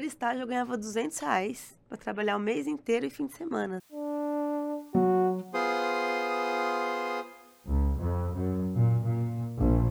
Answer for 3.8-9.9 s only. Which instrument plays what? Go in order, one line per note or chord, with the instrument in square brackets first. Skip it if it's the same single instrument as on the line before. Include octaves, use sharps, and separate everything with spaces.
[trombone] D4
[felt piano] F#3 [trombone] F#4
[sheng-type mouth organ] B3 F4 G#4 C5 C6 D#6
[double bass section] C#2
F2
F#2
A#2
A#2
A#1